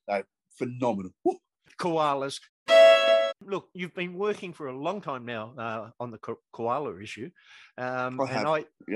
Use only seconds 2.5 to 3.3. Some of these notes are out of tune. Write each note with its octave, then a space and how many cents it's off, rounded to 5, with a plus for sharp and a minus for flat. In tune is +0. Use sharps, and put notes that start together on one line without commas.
C#5 +0 E5 +5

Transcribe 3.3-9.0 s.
Look, you've been working for a long time now uh, on the ko- koala issue. Um, I and I yeah.